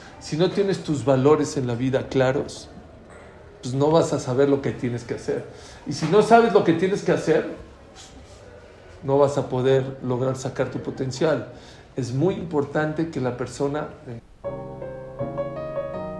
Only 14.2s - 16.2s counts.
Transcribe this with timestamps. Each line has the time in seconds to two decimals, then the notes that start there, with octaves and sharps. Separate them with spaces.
14.44 C2 C3 D#3 C#5
14.82 C5
15.19 D#2 C#3 E3 C#5
15.38 C#5
15.56 D#5
15.76 C#5
15.94 F#2 D#3 D#5